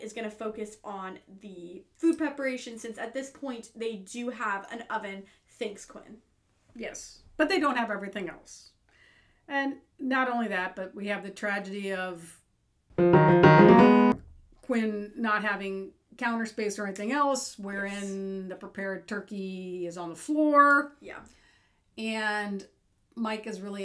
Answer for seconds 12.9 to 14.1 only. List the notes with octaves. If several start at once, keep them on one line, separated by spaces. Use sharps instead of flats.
F3
D#3 F#3
F3
D#3 F#3
F3 G#3
F#3 A#3
G#3 B3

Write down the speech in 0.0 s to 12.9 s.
is going to focus on the food preparation since at this point they do have an oven. Thanks, Quinn. Yes. But they don't have everything else. And not only that, but we have the tragedy of